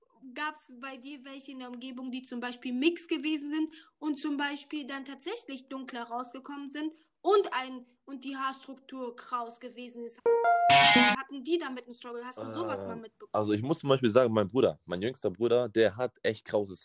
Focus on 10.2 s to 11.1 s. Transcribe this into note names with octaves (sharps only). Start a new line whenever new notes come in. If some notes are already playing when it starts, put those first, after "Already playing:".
A#4
F5
C#3
G#3
B3 C#7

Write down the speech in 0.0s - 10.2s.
Gab es bei dir welche in der Umgebung, die zum Beispiel Mix gewesen sind und zum Beispiel dann tatsächlich dunkler rausgekommen sind und ein und die Haarstruktur kraus gewesen ist?